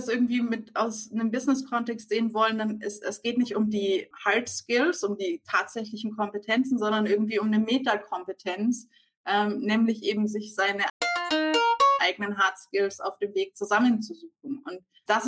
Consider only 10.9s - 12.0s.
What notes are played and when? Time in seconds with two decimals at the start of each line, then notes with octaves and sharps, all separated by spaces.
11.02 F5
11.16 F4
11.31 D#4
11.54 A#4
11.80 C#5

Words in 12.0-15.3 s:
eigenen Hard Skills auf dem Weg zusammenzusuchen. Und das